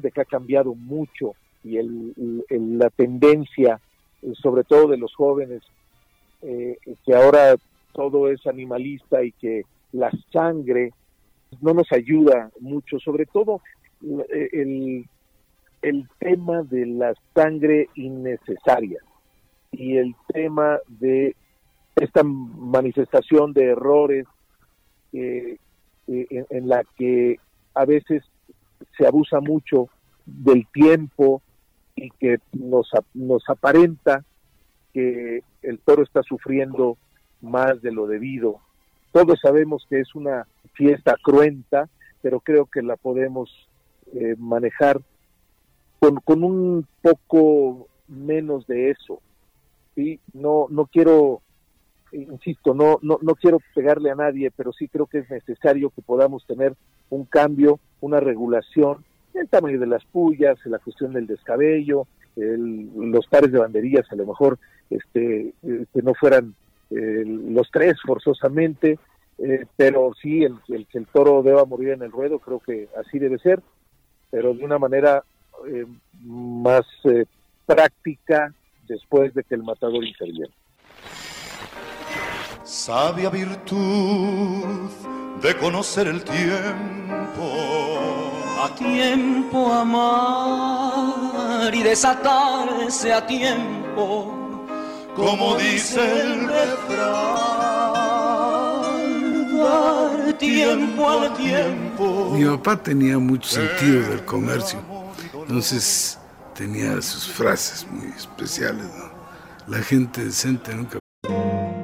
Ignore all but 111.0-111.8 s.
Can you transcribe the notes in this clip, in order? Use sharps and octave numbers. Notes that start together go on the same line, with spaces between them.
C5
G2 F3 G#3 A#4
F3 G#3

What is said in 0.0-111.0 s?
de que ha cambiado mucho y el, la tendencia, eh, sobre todo de los jóvenes, eh, que ahora todo es animalista y que la sangre no nos ayuda mucho, sobre todo el, el tema de la sangre innecesaria y el tema de esta manifestación de errores en, en, la que a veces se abusa mucho del tiempo y que nos, nos aparenta que el toro está sufriendo más de lo debido. Todos sabemos que es una fiesta cruenta, pero creo que la podemos eh, manejar con, con un poco menos de eso. ¿Sí? No, no quiero, insisto, no, no, no quiero pegarle a nadie, pero sí creo que es necesario que podamos tener un cambio, una regulación, el tamaño de las pullas, la cuestión del descabello, los pares de banderillas a lo mejor este, que no fueran los tres forzosamente, eh, pero sí el, el, que el toro deba morir en el ruedo, creo que así debe ser, pero de una manera eh, más eh, práctica después de que el matador interviene. Sabia virtud de conocer el tiempo. A tiempo amar y desatarse a tiempo, como dice el refrán, dar tiempo al tiempo. Mi papá tenía mucho sentido del comercio, entonces tenía sus frases muy especiales. La gente decente nunca